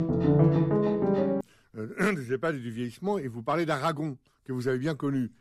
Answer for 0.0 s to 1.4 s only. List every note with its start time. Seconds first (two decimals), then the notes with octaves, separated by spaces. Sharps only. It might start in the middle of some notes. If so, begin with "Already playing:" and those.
Already playing: E3
0.09 F1
0.24 D3
0.39 E3
0.55 E3
0.71 G#3
0.86 G#3
1.02 G3
1.18 C#4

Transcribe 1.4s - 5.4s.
euh, des EHPAD et du vieillissement, et vous parlez d'Aragon, que vous avez bien connu.